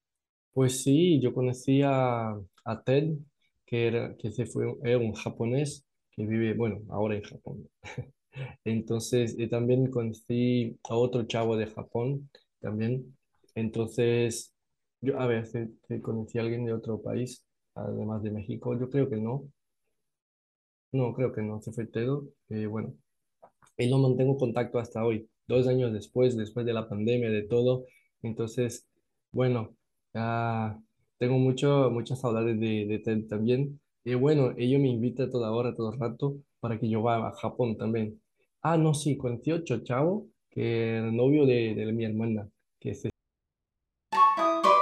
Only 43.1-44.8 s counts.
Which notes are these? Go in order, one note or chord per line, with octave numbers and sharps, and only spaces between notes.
A5 A#5 C#6
E4 D#6
B4 D5 C6 D6